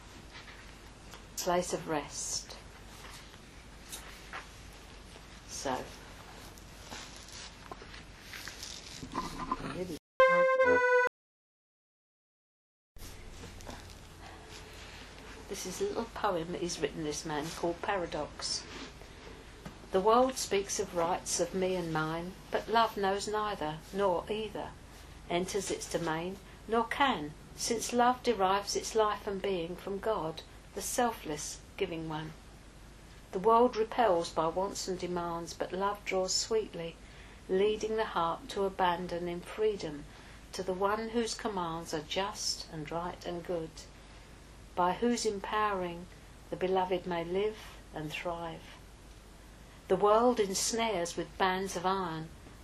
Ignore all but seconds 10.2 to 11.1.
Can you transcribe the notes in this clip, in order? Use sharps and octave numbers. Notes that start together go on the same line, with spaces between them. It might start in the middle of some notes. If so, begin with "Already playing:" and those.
Already playing: C5
F3
C5
F2 B4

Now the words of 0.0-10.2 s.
Place of rest. So